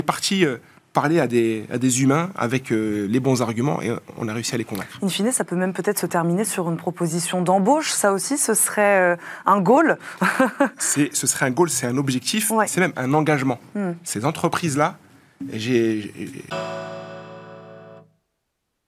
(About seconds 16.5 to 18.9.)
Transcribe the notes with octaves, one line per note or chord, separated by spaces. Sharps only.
A2 D3 E3 F#3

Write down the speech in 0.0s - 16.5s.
est parti parler à des, à des humains avec les bons arguments et on a réussi à les convaincre. In fine, ça peut même peut-être se terminer sur une proposition d'embauche. Ça aussi, ce serait un goal Ce serait un goal, c'est un objectif, c'est même un engagement. Hmm. Ces entreprises-là, j'ai